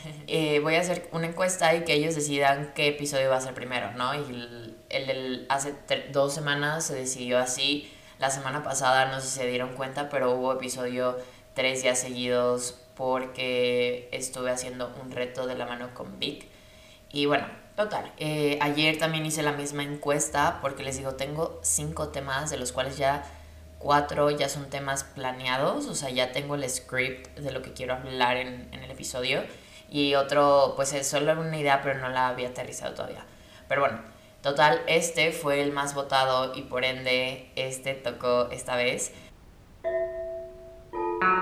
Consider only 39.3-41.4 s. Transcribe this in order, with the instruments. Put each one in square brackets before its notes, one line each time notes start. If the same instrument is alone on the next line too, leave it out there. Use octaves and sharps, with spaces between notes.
[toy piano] F#4 E5
F4 A4 A5
[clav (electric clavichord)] F#3